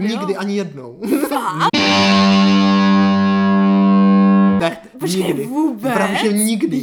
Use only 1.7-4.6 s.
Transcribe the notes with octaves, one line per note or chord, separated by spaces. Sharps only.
G2 D4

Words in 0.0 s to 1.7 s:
nikdy ani jednou. Fakt?